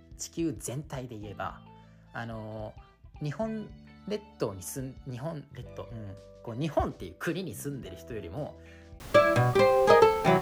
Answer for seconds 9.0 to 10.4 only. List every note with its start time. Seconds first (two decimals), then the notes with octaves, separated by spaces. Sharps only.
9.14 E4 D5
9.36 B2
9.55 G4 C5
9.87 G#4 A#4 D#5
10.02 A4
10.25 C3 E3 F#3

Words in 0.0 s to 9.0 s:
地球全体で言えばあの日本列島に住ん日本列島、うん、こう日本っていう国に住んでる人よりも